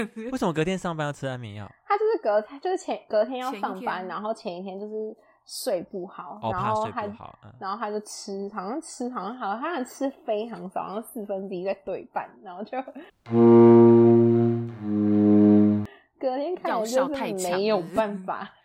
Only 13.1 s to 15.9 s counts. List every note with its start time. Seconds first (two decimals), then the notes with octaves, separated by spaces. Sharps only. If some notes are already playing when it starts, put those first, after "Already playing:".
13.29 A#2
14.71 G#2